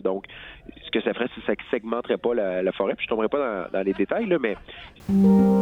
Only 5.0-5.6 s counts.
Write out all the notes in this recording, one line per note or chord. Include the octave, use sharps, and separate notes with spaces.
G3
A#4
C4